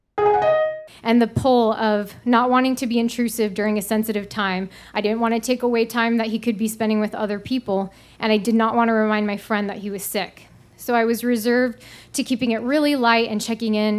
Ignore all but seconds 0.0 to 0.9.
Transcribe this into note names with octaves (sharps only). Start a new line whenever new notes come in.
G#4
G#5
F#5
D#5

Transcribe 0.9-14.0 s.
and the pull of not wanting to be intrusive during a sensitive time. I didn't want to take away time that he could be spending with other people, and I did not want to remind my friend that he was sick. So I was reserved to keeping it really light and checking in.